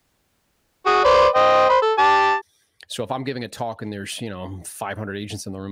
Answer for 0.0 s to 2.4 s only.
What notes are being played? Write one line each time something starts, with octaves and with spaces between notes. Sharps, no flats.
F#4 G#4
B4 C5 D5
C5 D#5 G5
C5 B5
A4
G4 A5